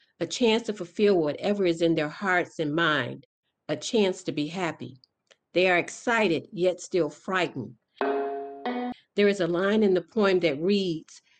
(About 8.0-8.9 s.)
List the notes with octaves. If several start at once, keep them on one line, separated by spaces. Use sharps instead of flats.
C#3
B3